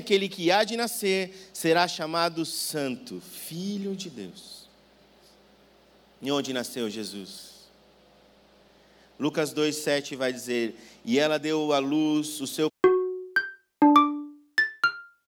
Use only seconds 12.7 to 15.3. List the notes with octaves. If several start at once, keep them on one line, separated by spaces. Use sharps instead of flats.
F#4
G6
D4
D6
A6
F6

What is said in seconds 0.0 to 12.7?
aquele que há de nascer será chamado Santo, Filho de Deus. E onde nasceu Jesus? Lucas 2,7 vai dizer: E ela deu à luz o seu